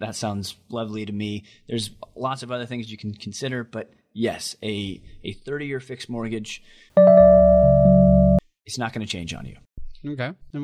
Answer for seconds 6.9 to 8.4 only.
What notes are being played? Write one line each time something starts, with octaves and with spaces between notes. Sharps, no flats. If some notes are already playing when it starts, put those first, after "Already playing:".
F#3 D5
E5
C#2 D5
C#2
C#3
F#3
C#2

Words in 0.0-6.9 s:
that sounds lovely to me. There's lots of other things you can consider, but yes, a a 30 year fixed mortgage